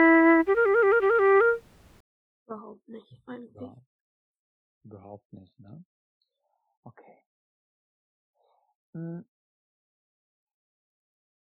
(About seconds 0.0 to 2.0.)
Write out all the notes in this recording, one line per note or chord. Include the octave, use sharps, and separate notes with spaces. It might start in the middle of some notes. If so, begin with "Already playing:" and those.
Already playing: E4
G4
A#4
G4
A#4
G4
A#4
G4
A#4
G4
A#4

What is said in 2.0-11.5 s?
Überhaupt nicht, eigentlich. Ja. Überhaupt nicht, ne? Okay. Hm.